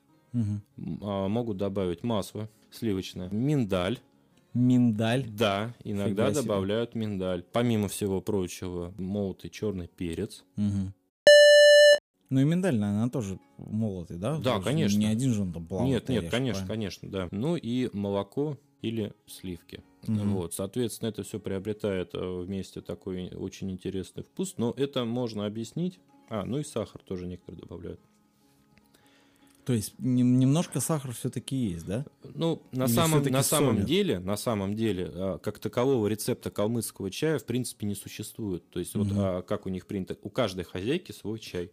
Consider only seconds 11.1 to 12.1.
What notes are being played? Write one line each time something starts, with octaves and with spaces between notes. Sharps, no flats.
D5